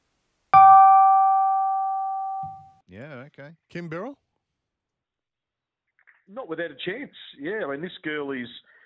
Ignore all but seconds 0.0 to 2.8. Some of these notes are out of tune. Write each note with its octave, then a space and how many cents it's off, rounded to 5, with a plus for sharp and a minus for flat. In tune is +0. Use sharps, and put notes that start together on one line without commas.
G5 -25 D6 +0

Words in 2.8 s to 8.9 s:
Yeah, okay. Kim Birrell? Not without a chance. Yeah, I mean, this girl is